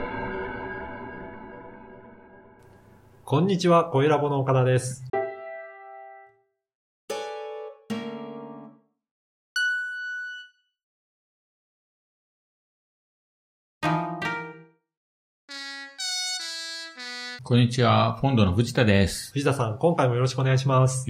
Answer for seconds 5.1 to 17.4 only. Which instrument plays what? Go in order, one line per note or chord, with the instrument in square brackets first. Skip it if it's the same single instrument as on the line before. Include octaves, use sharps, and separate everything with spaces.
[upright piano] G4 E5
[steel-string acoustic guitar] A4 B4 C#5 D5 G#5
D3 A3 A#3 C#4 A#4
[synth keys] F#6
[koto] E3 F3 D#4
G4 A#4
[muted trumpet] C#4
F#5
E4
B3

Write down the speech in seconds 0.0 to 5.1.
こんにちは、声ラボの岡田です。